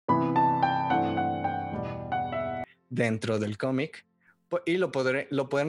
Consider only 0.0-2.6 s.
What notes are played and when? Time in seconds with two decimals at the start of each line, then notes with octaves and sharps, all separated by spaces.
0.08 C3 E3 B3 B5
0.36 A5
0.63 G5
0.90 G2 E3 A3 C4 F#5
1.17 F#5
1.44 G5
1.72 E2 B2 G3
2.12 F#5
2.32 E5